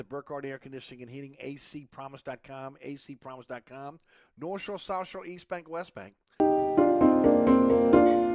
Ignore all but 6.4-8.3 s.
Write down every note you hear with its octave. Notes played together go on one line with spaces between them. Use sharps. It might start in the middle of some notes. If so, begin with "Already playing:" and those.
Already playing: D#4 G4
D4 F4
C4 D#4
A#3 D4
C4
A#3
D4 F4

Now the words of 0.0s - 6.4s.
at Burkhardt Air Conditioning and Heating, acpromise.com, acpromise.com, North Shore, South Shore, East Bank, West Bank.